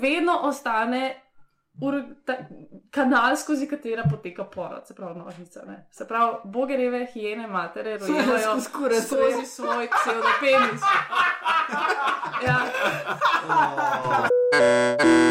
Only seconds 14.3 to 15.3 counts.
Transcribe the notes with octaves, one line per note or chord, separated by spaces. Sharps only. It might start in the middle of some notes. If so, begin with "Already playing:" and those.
Already playing: B4
D3
B2 D5
D3
B2 E4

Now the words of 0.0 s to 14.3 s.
vedno ostane ur, ta, kanal, skozi katera poteka porod, se pravi nožnica. Ne. Se pravi, bogereve hijene matere rojevajo Skozi skozi svoj pseudopenis. Ja.